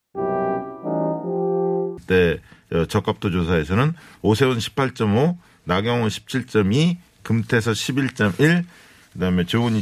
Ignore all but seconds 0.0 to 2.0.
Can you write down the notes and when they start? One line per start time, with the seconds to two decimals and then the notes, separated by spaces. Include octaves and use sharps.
0.16 C2 F#2 B2 C#4 E4 G4
0.83 E3 G3 A3 C#4 D#4 F#4
1.24 F3 G4